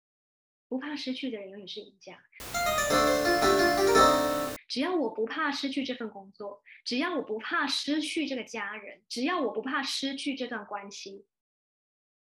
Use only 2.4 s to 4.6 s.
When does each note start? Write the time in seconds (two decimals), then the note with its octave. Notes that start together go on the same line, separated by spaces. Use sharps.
2.55 F5
2.66 D#5
2.78 D5
2.90 D3 A3 D4 C5
3.07 C5
3.25 F4
3.42 D3 A3 D4 G4
3.59 F4
3.78 G4
3.87 A#4
3.95 D3 A3 C4 D#4 A4